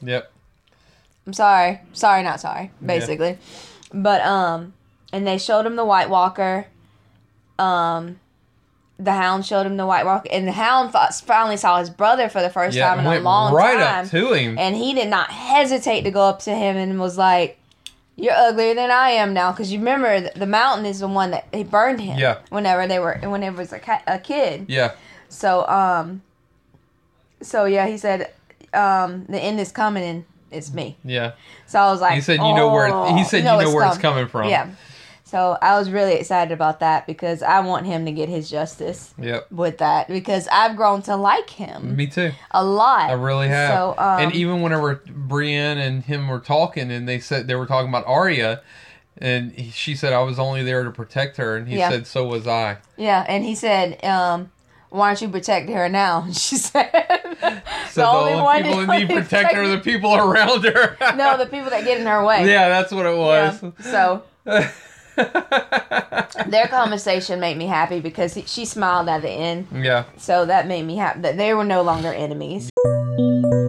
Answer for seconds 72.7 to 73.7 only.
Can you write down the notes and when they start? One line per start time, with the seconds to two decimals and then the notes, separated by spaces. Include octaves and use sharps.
72.77 B4
72.84 B2 D5
73.18 B3
73.44 D5
73.52 B2 B4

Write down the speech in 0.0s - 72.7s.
yep. I'm sorry. Sorry, not sorry, basically. But um and they showed him the White Walker. Um the Hound showed him the White Walker and the Hound finally saw his brother for the first Yeah. time in a long right time. up to him. and he did not hesitate to go up to him and was like you're uglier than I am now because you remember th- the mountain is the one that he burned him. Yeah. Whenever they were, when it was a, ca- a kid. yeah. So um. So yeah, he said, um, the end is coming and it's me. Yeah. So I was like, He said you know where "Oh, he said you know, where it's coming from. Yeah. So I was really excited about that because I want him to get his justice Yep. with that because I've grown to like him Me too. a lot. I really have. So um, and even whenever Brienne and him were talking, and they said they were talking about Arya, and he, she said I was only there to protect her, and he Yeah. said so was I. yeah, and he said, um, "Why don't you protect her now?" And she said, So the, only, people that need protect her are the people around her. no, the people that get in her way. yeah, that's what it Yeah. was. So their conversation made me happy because she smiled at the end. yeah. So that made me happy that they were no longer enemies.